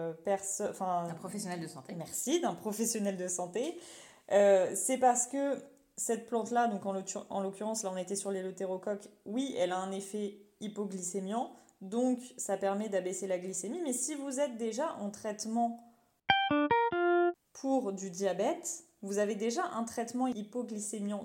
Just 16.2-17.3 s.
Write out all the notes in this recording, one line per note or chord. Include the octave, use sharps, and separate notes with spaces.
G5
D4
A#4
F4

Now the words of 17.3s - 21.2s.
pour du diabète, vous avez déjà un traitement hypoglycémiant.